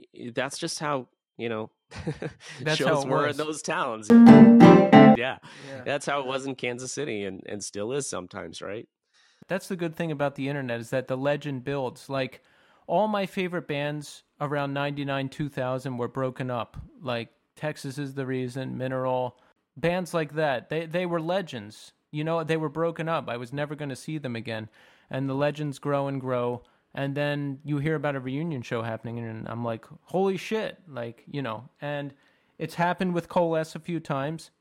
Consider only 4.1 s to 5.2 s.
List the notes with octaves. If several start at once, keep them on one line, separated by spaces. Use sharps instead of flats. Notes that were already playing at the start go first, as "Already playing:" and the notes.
Already playing: A#3 A#4
G2 D3 A3
F2 D#3 G3 C4
D3 A3 C4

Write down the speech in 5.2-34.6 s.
Yeah. yeah. That's how it was in Kansas City and, and still is sometimes, right? That's the good thing about the internet is that the legend builds. Like all my favorite bands around 99 2000 were broken up. Like Texas is the reason, Mineral, bands like that. They they were legends you know, they were broken up. I was never going to see them again. And the legends grow and grow. And then you hear about a reunion show happening, and I'm like, holy shit. Like, you know, and it's happened with Coalesce a few times.